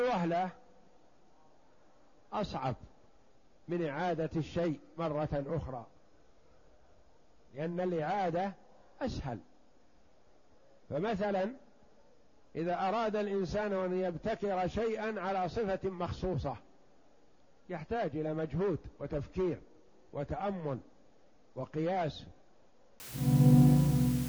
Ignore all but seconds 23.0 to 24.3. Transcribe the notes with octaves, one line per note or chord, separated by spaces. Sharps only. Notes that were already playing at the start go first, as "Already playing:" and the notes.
F1 C2 D3 F3 B3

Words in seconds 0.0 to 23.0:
وهلة أصعب من إعادة الشيء مرة أخرى. لأن الإعادة أسهل. فمثلا إذا أراد الإنسان أن يبتكر شيئا على صفة مخصوصة يحتاج إلى مجهود وتفكير وتأمل وقياس